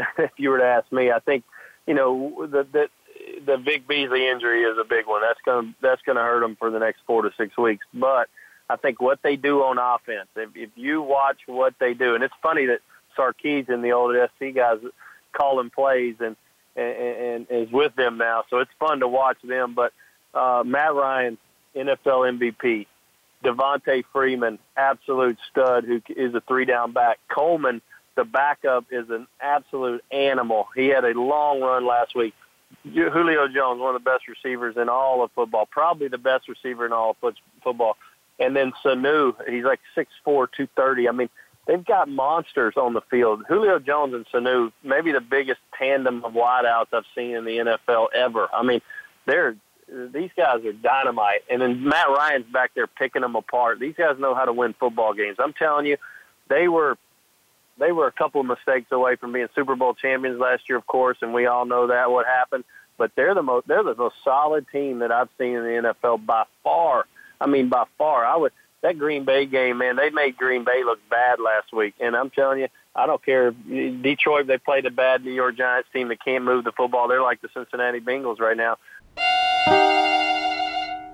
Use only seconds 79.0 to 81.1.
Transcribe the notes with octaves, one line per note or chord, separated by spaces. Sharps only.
F5 F#5
D#4 G4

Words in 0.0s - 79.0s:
if you were to ask me. I think, you know, the the the Vic Beasley injury is a big one. That's gonna that's gonna hurt them for the next four to six weeks. But I think what they do on offense, if if you watch what they do, and it's funny that Sarkisian, the old SC guys, calling plays and and, and is with them now, so it's fun to watch them. But uh, Matt Ryan, NFL MVP, Devonta Freeman, absolute stud, who is a three down back. Coleman, the backup, is an absolute animal. He had a long run last week. Julio Jones, one of the best receivers in all of football, probably the best receiver in all of football. And then Sanu, he's like six four, two thirty. I mean, they've got monsters on the field. Julio Jones and Sanu, maybe the biggest tandem of wideouts I've seen in the NFL ever. I mean, they're these guys are dynamite. And then Matt Ryan's back there picking them apart. These guys know how to win football games. I'm telling you, they were they were a couple of mistakes away from being Super Bowl champions last year, of course, and we all know that what happened. But they're the most they're the most solid team that I've seen in the NFL by far. I mean, by far. I would that Green Bay game, man. They made Green Bay look bad last week, and I'm telling you, I don't care. Detroit, they played a bad New York Giants team that can't move the football. They're like the Cincinnati Bengals right now.